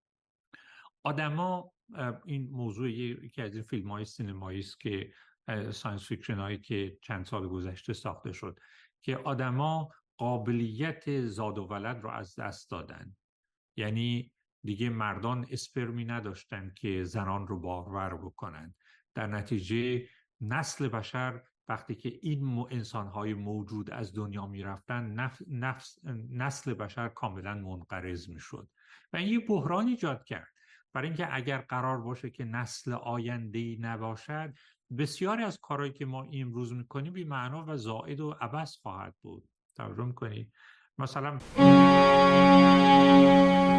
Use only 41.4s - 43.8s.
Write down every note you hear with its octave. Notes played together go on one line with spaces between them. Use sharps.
C#3 F#3 C#4